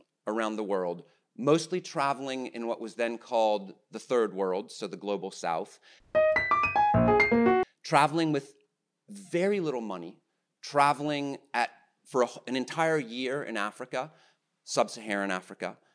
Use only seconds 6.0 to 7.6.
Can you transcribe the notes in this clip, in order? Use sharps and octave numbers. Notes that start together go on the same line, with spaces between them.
D#5
B6
D6
D#7
G#5
A#1
G#4
C7
A#3
F#4